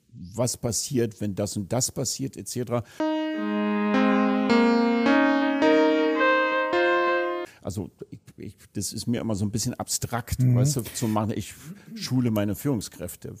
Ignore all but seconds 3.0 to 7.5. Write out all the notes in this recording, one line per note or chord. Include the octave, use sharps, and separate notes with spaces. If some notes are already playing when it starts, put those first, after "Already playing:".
Already playing: D#4
G#3
C4
A#3
C#4 D#4
D#4 A#4
C5
F4 C5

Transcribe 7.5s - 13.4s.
Also ich, ich, das ist mir immer so ein bisschen abstrakt, mhm. weißt du, zu machen. Ich schule meine Führungskräfte.